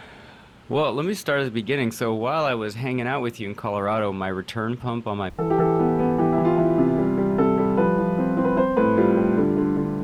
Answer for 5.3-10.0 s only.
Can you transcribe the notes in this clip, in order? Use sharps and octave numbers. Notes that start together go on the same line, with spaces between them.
E3 A4
G4
E3 A4
B3
B3
E3 G4
E4
E3
F4
E3
C3
G3
G3
C3 A4
G3
F3 B4
F3
C4
C4
B4
C4 C5
A2 B4
G3 F4
G3
D3
D3
D3